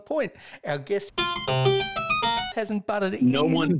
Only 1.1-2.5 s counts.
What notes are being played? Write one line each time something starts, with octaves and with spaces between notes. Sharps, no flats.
F4
C6
C3
G4
G5
E5
D#6
A#3
F#5